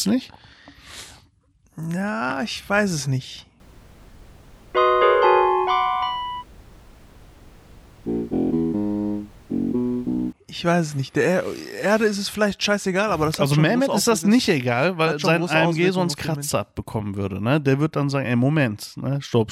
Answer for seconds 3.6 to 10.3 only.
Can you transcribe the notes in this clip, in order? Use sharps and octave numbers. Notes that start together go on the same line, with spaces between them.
F#4 B4 D#5 C6 D#6
G#4 A#4 B4 C#5 C6
F#4 G#5 A5 C6
F#5 B5 C6 D6
B5
A#1
F1
E2
G#2
F#1
B2
B1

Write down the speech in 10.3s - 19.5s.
Ich weiß es nicht. Der er Erde ist es vielleicht scheißegal, aber das Also Mehmet ist das nicht egal, weil sein AMG sonst Kratzer abbekommen würde. Ne? Der wird dann sagen, ey, Moment, ne? stopp,